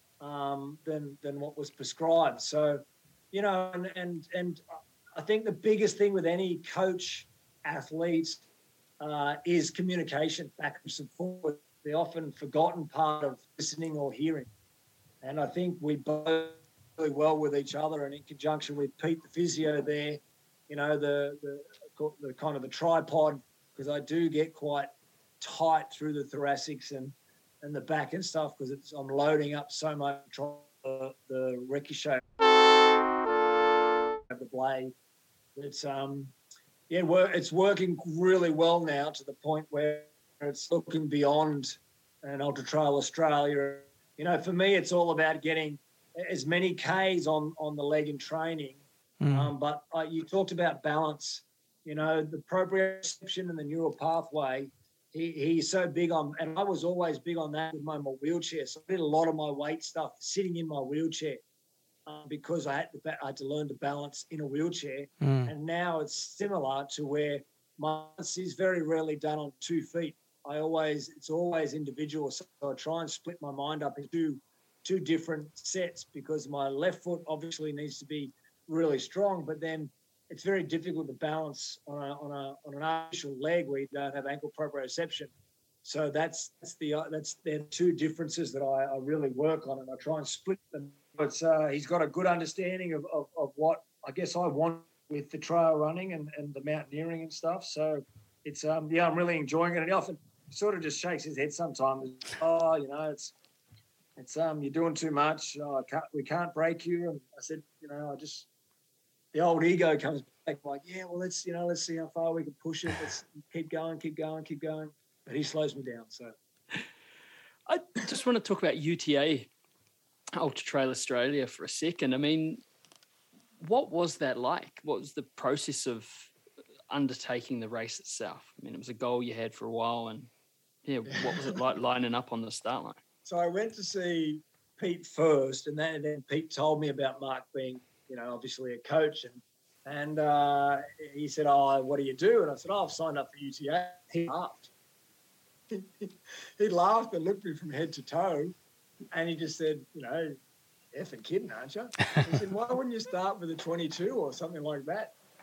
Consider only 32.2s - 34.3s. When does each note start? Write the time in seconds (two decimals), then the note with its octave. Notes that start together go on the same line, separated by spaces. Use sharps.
32.40 C4 D#4 F#4 A4
33.26 A#3 D4 F4 A4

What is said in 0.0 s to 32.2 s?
um, than than what was prescribed. So, you know, and and and I think the biggest thing with any coach, athlete, uh, is communication backwards and forward. The often forgotten part of listening or hearing, and I think we both really well with each other, and in conjunction with Pete, the physio there, you know, the the, the kind of the tripod because I do get quite tight through the thoracics and and the back and stuff because it's I'm loading up so much the, the ricochet